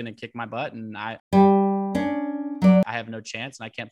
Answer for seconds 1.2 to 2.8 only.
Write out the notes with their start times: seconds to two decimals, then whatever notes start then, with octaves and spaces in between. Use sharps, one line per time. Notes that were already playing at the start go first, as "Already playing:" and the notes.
1.33 G3
1.95 C#4 D4
2.62 F#3 D5